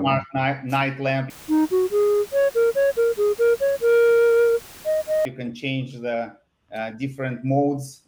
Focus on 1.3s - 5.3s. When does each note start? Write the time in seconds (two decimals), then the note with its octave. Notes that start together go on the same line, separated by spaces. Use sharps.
1.49 D#4
1.71 F#4
1.91 G#4
2.33 C#5
2.55 A#4
2.75 C#5
2.97 A#4
3.17 G#4
3.39 A#4
3.61 C#5
3.81 A#4
4.86 D#5
5.08 D#5